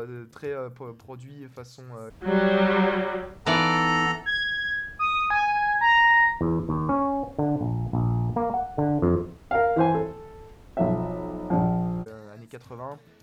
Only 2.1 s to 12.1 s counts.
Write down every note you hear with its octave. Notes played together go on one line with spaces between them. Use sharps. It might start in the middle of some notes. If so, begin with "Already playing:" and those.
F#3 G3
E3 B3 D#4 F4 A4 D5 A#5
G#6
D#6
G#5
A#5
E2
D#2
C#4
D3
A#1
A#1
A#3
F#5
D3
F2
A#4 F5
E3 C5 G#5
A4
B1 F3 E5
A#1 F3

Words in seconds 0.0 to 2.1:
très pro- produit façon